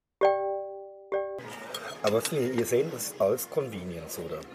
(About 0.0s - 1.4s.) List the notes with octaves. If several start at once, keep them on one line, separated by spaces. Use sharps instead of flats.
G4 D5 G5
G4 D5 G5